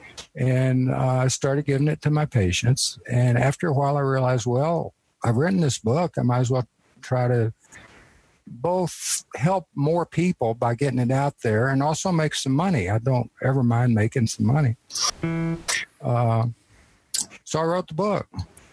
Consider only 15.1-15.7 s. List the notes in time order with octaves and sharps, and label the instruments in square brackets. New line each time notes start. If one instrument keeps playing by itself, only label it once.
[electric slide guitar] E3